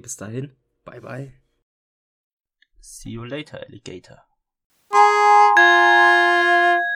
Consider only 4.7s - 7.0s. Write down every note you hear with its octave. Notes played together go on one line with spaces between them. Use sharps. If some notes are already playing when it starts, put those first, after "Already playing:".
G#4 G#5 A#5 C6
F4 G#6
F5